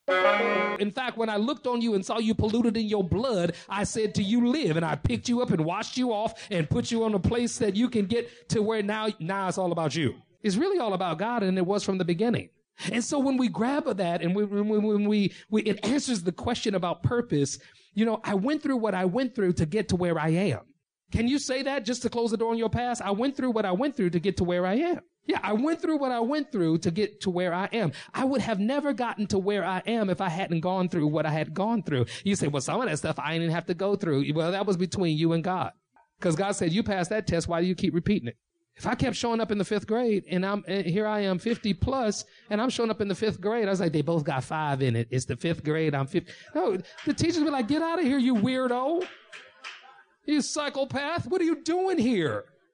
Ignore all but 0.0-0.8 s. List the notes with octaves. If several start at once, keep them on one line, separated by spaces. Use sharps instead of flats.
F#3 C#4
G#3 C#4
A#3
F#3